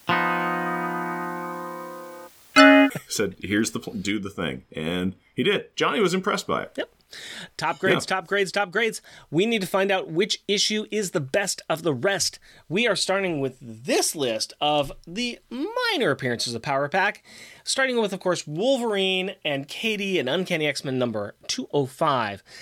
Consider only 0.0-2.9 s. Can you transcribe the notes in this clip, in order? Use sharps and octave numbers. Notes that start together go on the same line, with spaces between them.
F3 B3 D#4
C#4 G#4 D#5 E6 F#6 A6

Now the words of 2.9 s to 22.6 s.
said, "Here's the pl- do the thing." And he did. Johnny was impressed by it. Yep. Top grades, Yeah. top grades, top grades. We need to find out which issue is the best of the rest. We are starting with this list of the minor appearances of Power Pack, starting with, of course, Wolverine and Katie and Uncanny X Men number 205.